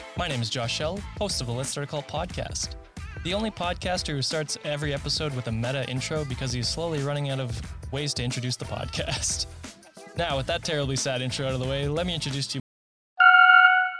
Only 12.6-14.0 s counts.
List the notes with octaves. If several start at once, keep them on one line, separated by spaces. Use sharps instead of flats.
F#5 F6